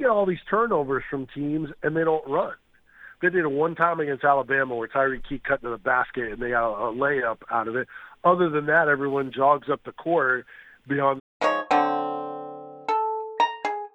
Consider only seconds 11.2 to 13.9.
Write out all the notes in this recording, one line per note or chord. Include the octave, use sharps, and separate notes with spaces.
F3 G#3 D#4 C#5
D3 F#3 C4
A4
A#5
G#4